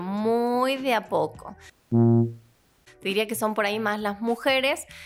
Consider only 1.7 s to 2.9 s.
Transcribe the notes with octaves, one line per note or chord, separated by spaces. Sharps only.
A#2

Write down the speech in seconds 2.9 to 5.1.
Te diría que son por ahí más las mujeres